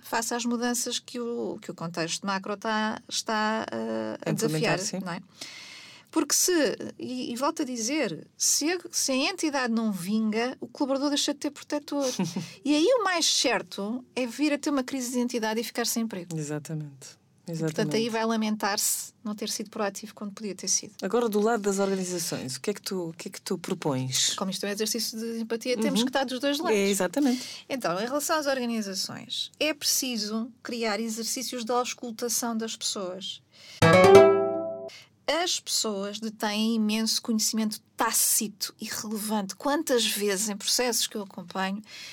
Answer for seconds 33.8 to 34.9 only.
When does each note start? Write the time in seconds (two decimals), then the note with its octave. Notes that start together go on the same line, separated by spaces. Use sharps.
33.82 E3
33.93 F#3
34.04 G4
34.15 E4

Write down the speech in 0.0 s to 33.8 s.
face às mudanças que o, que o contexto macro está, está uh, a desafiar. Não é? Porque se, e, e volto a dizer, se a, se a entidade não vinga, o colaborador deixa de ter protetor. e aí o mais certo é vir a ter uma crise de identidade e ficar sem emprego. Exatamente. Exatamente. Portanto, aí vai lamentar-se não ter sido proativo quando podia ter sido. Agora, do lado das organizações, o que é que tu, o que é que tu propões? Como isto é um exercício de empatia, temos uhum. que estar dos dois lados. É, exatamente. Então, em relação às organizações, é preciso criar exercícios de auscultação das pessoas.